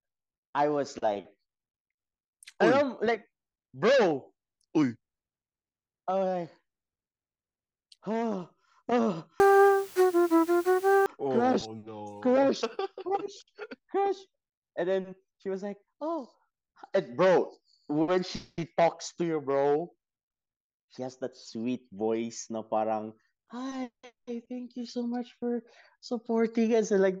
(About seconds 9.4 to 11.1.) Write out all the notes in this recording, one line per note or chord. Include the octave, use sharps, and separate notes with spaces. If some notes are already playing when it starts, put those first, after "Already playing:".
Already playing: G4
F#4
F4
E4
F4
F#4
G4